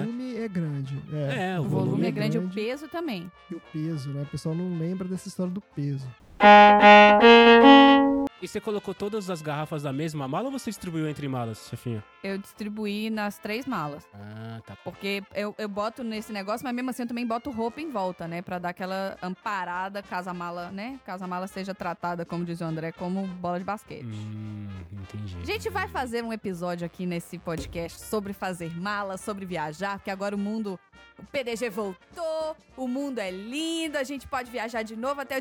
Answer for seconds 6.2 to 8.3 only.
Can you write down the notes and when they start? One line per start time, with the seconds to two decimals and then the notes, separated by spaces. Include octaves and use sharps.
6.42 G#3
6.81 G#3
7.21 A#3
7.62 C#4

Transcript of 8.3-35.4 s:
E você colocou todas as garrafas da mesma mala ou você distribuiu entre malas, chefinho? Eu distribuí nas três malas. Ah, tá. Porque eu, eu boto nesse negócio, mas mesmo assim eu também boto roupa em volta, né? Pra dar aquela amparada caso a mala, né? Caso a mala seja tratada, como diz o André, como bola de basquete. Hum, entendi. A gente vai fazer um episódio aqui nesse podcast sobre fazer malas, sobre viajar, porque agora o mundo. O PDG voltou, o mundo é lindo, a gente pode viajar de novo até o